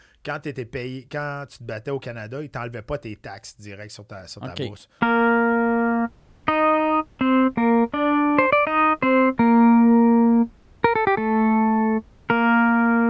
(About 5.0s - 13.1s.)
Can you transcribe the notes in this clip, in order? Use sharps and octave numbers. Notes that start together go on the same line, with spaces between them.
A#3 A#4
D#4 D#5
C4 C5
A#3 A#4
D4 D5
C5
D5
D#4 D#5
C4 C5
A#3 A#4
A#4
A4
G4
A3 A4
A#3 A#4